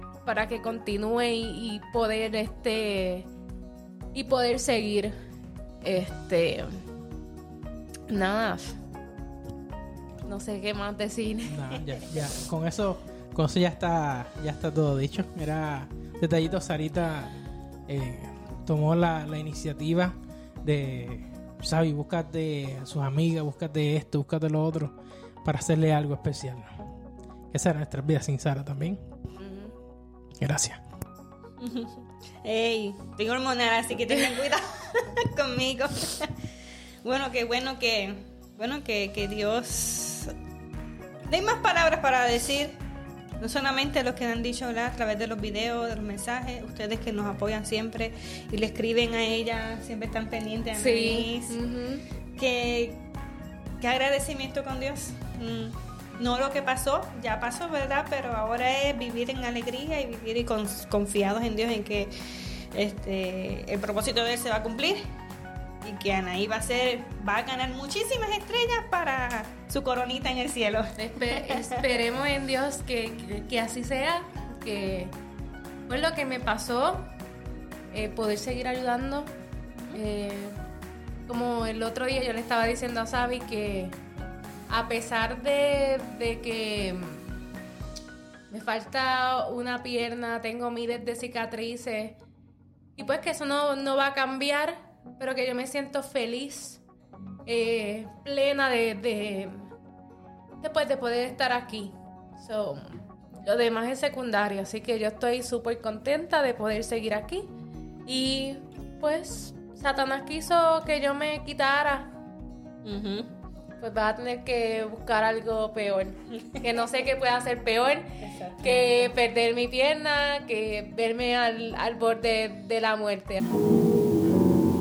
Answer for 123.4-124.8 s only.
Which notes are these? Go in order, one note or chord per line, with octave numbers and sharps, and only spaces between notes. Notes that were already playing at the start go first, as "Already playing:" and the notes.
Already playing: A#1
G#2 D#3 G#3
A#1
G#2 D#3 G#3
F#1
F2 C3 F#3
F#1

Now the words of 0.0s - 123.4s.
para que continúe y, poder este y poder seguir este nada no sé qué más decir ya, ya con eso con eso ya está ya está todo dicho era detallito, Sarita eh, tomó la, iniciativa de, ¿sabes? Búscate a sus amigas, búscate esto, búscate lo otro, para hacerle algo especial. Esa era nuestra vida sin Sara también. Gracias. Ey, tengo hormonal, así que tengan cuidado conmigo. bueno, qué bueno que, bueno que, que Dios. No hay más palabras para decir no solamente los que han dicho a través de los videos, de los mensajes, ustedes que nos apoyan siempre y le escriben a ella, siempre están pendientes a sí. que, agradecimiento con Dios. Mm. No lo que pasó, ya pasó, ¿verdad? Pero ahora es vivir en alegría y vivir y confiados en Dios en que este, el propósito de Él se va a cumplir que Anaí va a ser, va a ganar muchísimas estrellas para su coronita en el cielo. esperemos en Dios que, así sea, que fue lo que me pasó, eh, poder seguir ayudando. Eh, como el otro día yo le estaba diciendo a Sabi que a pesar de, de que me falta una pierna, tengo miles de cicatrices, y pues que eso no, no va a cambiar, pero que yo me siento feliz, eh, plena de, de, después de poder estar aquí. So, lo demás es secundario, así que yo estoy súper contenta de poder seguir aquí. Y pues Satanás quiso que yo me quitara. Pues va a tener que buscar algo peor. que no sé qué pueda ser peor que perder mi pierna, que verme al, al borde de la muerte.